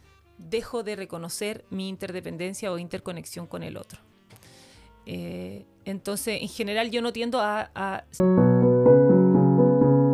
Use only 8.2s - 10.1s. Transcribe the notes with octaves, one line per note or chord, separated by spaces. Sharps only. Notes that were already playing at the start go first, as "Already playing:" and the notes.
Already playing: F#3 C#5
B2
B3
C#3 B4
F#3
C#3
B3
C#3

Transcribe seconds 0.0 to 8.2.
dejo de reconocer mi interdependencia o interconexión con el otro. Eh, entonces, en general, yo no tiendo a, a